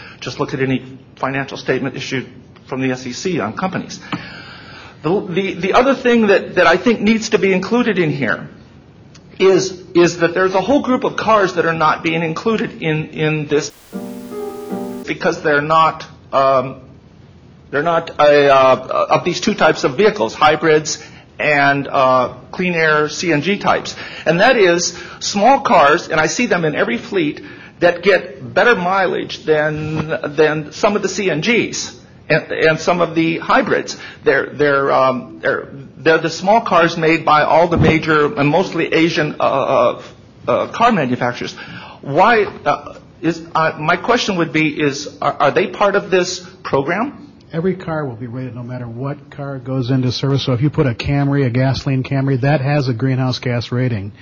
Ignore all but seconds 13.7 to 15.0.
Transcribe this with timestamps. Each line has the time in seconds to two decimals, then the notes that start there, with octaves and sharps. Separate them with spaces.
13.93 B2 G3 A#3
14.31 G#4
14.40 G4
14.48 G#4
14.70 B2 G3 A#3 G4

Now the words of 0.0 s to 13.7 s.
Just look at any financial statement issued from the SEC on companies. The, the, the other thing that, I think needs to be included in here is, that there's a whole group of cars that are not being included in, in this